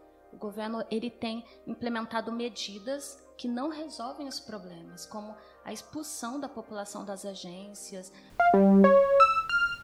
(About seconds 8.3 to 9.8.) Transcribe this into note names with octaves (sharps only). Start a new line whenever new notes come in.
F5
G3
C#5
E6
F6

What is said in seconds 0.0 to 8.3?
O governo ele tem implementado medidas que não resolvem os problemas, como a expulsão da população das agências,